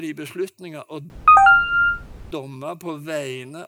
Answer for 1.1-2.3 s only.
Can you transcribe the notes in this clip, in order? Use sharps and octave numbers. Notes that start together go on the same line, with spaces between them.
D#6
G5
F6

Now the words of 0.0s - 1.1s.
de beslutninger og